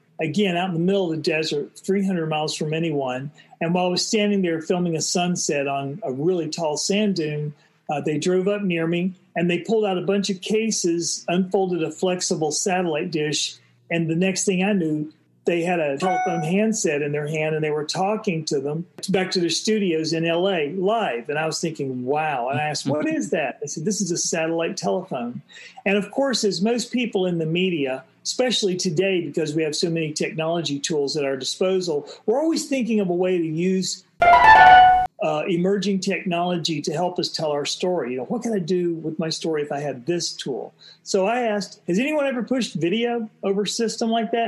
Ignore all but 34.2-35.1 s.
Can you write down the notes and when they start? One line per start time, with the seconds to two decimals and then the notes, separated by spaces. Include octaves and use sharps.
34.22 F5
34.33 B5
34.44 A5
34.55 F#5
34.67 F#5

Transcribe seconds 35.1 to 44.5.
uh, emerging technology to help us tell our story. You know, what can I do with my story if I had this tool? So I asked, has anyone ever pushed video over system like that?